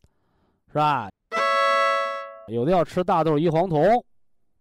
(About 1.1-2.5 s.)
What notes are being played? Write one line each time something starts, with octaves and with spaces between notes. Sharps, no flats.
C#5 E5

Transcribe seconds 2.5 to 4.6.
有的要吃大豆异黄酮，